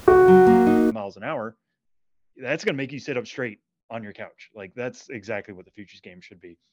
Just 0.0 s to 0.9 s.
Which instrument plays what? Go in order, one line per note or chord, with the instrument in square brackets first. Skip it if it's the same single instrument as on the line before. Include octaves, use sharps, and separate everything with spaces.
[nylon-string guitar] C#3 [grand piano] F#4
[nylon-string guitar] F#3
A#3
D#4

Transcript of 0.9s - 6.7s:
miles an hour, that's going to make you sit up straight on your couch. Like that's exactly what the futures game should be.